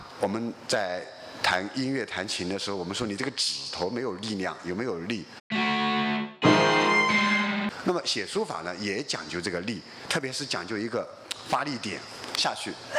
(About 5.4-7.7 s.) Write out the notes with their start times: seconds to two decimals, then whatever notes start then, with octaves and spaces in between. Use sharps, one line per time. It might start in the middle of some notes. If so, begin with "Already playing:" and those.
5.52 A3 F#4
6.43 G#2 D#3 F3 G#4 E5 C6
7.09 G3 G#3 C#7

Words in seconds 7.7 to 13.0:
那么写书法呢，也讲究这个力，特别是讲究一个。发力点下去，